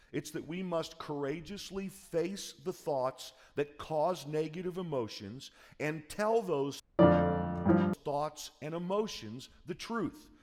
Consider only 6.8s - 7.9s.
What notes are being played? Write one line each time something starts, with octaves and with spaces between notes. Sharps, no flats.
F2 D3 F3 D5
G2 F3